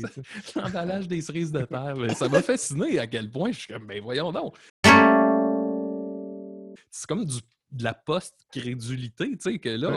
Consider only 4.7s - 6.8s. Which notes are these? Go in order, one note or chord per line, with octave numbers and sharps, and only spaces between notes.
G3 A3 A#3 C#4 C#5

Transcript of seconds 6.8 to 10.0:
c'est comme du, de la post-crédulité, tu sais, que là, Ouais.